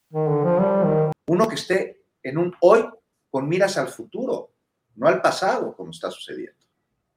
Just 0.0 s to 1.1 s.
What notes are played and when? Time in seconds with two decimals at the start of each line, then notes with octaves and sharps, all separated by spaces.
0.13 D#3
0.29 D3
0.44 F3
0.60 G3
0.83 D#3